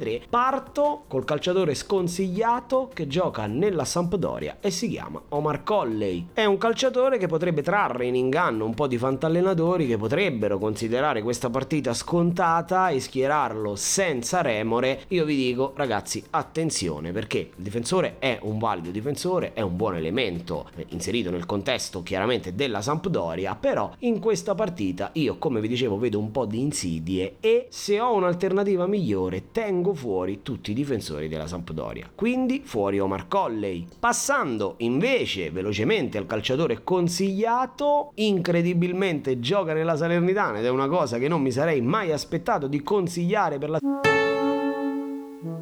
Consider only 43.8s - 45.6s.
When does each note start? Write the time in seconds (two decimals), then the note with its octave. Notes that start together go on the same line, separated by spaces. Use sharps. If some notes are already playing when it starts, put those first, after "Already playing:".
43.81 C#4
44.04 A4
45.42 E3